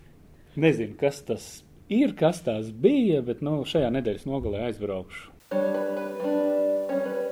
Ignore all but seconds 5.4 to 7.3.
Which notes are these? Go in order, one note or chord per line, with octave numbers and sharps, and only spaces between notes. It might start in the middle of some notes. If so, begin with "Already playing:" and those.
G3 D4 C#5
B4
B4
G3 D4
G3 C#4 C#5
B4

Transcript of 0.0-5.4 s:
nezinu, kas tas ir, kas tās bija, bet nu, šajā nedēļas nogalē aizbraukšu.